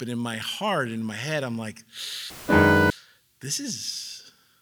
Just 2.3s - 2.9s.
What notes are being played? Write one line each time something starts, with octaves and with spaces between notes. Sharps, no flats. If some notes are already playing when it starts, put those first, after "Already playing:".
F#2 D#3 G#3 D4 B4